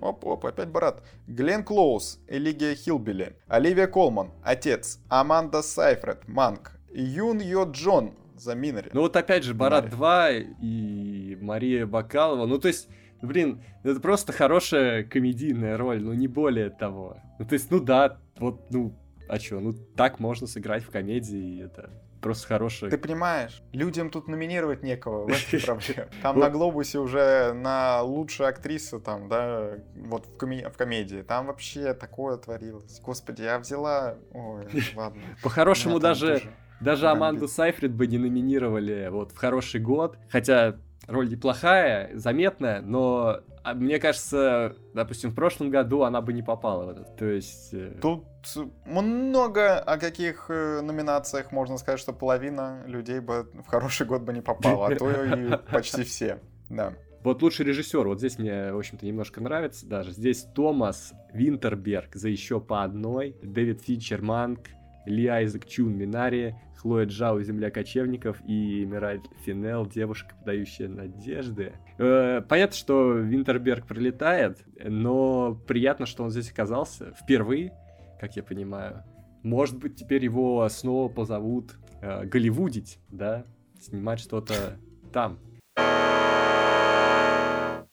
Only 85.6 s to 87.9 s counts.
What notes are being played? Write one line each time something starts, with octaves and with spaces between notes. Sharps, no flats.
E2 B2 A3 A#4 C#5 D#5